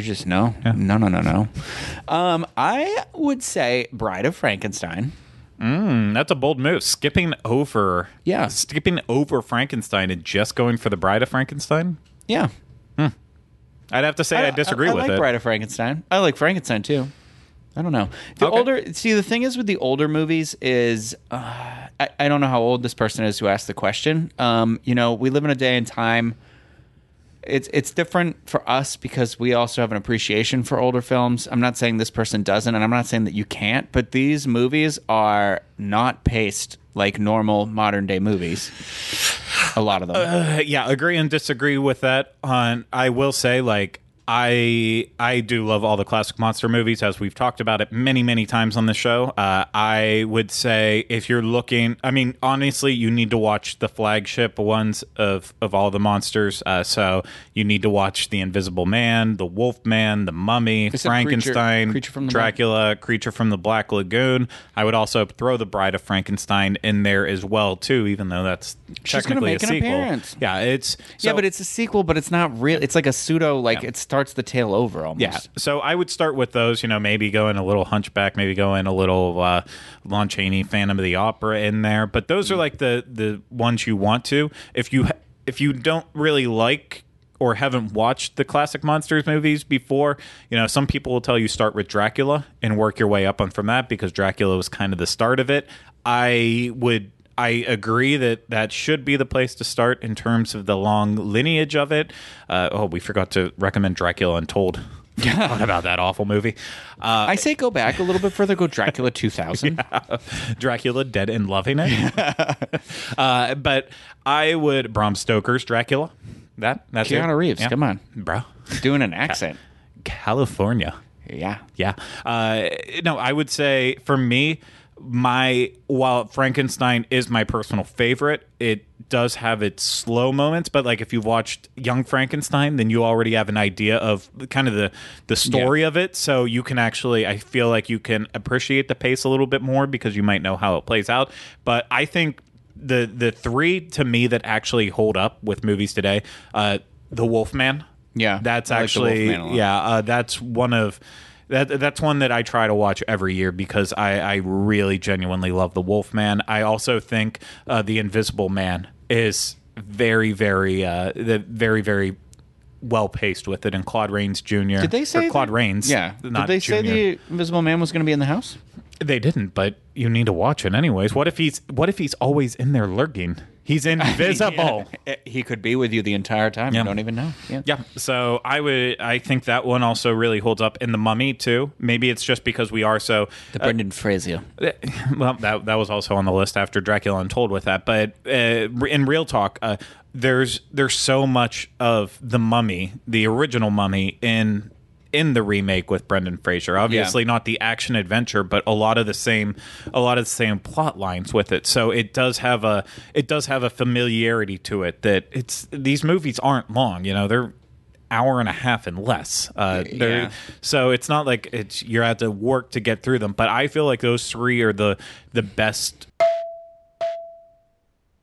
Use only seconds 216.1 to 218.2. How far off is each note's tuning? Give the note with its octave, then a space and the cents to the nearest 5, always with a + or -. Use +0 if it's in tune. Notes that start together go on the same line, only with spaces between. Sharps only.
E5 +30
E5 +30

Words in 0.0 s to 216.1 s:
just know. No, no, no, no. Um, I would say Bride of Frankenstein. Mm, that's a bold move. Skipping over, Yeah. skipping over Frankenstein and just going for the Bride of Frankenstein. Yeah. I'd have to say I, disagree with you. I, with like it. Bride of Frankenstein. I like Frankenstein too. I don't know. The Okay. older, see, the thing is with the older movies is, uh, I, I don't know how old this person is who asked the question. Um, you know, we live in a day and time. It's it's different for us because we also have an appreciation for older films. I'm not saying this person doesn't, and I'm not saying that you can't, but these movies are not paced like normal modern day movies. A lot of them. Uh, yeah, agree and disagree with that. On I will say, like I I do love all the classic monster movies, as we've talked about it many many times on the show. Uh, I would say if you're looking, I mean, honestly, you need to watch the flagship ones of of all the monsters. Uh, so you need to watch the Invisible Man, the Wolf Man, the Mummy, Is Frankenstein, Creature- Creature from the Dracula, Creature from the Black Lagoon. I would also throw the Bride of Frankenstein in there as well too, even though that's She's technically make a an sequel. appearance. Yeah, it's yeah, but it's a sequel, but it's not real. It's like a pseudo, like Yeah. it starts the tale over almost. yeah. So I would start with those. You know, maybe go in a little Hunchback, maybe go in a little uh, Lon Chaney, Phantom of the Opera in there. But those are like the the ones you want to. If you if you don't really like or haven't watched the classic monsters movies before, you know, some people will tell you start with Dracula and work your way up on from that because Dracula was kind of the start of it. I would I agree that that should be the place to start in terms of the long lineage of it. Uh, oh, we forgot to recommend Dracula Untold. Talk about that awful movie. Uh, I say go back a little bit further. Go Dracula 2000. Dracula Dead and Loving It. uh, but I would Bram Stoker's Dracula. That that's it. Keanu Reeves, Yeah. come on. bro. Doing an accent. California. Yeah. Yeah. Uh, no, I would say for me, my while Frankenstein is my personal favorite, it does have its slow moments. But like if you've watched Young Frankenstein, then you already have an idea of kind of the the story of it. So you can actually, I feel like you can appreciate the pace a little bit more because you might know how it plays out. But I think the the three to me that actually hold up with movies today, uh, the Wolfman. Yeah, that's I actually lot. yeah, uh, that's one of that. That's one that I try to watch every year because I, I really genuinely love the Wolfman. I also think uh, the Invisible Man is very very uh, the very very well paced with it, and Claude Rains Jr. Did they say Claude that- Rains? Yeah. Did they say Jr.. the Invisible Man was going to be in the house? They didn't, but you need to watch it anyways. What if he's What if he's always in there lurking? He's invisible. Yeah. He could be with you the entire time. Yeah. You don't even know. Yeah. Yeah, so I would. I think that one also really holds up in the Mummy too. Maybe it's just because we are so. The Brendan Fraser. Well, that that was also on the list after Dracula Untold with that. But uh, in real talk, uh, there's there's so much of the Mummy, the original Mummy, in in the remake with Brendan Fraser. Obviously, not the action adventure, but a lot of the same, a lot of the same plot lines with it. So it does have a, it does have a familiarity to it that it's these movies aren't long. You know, they're hour and a half and less. Uh, Yeah. So it's not like it's you're at to work to get through them. But I feel like those three are the the best,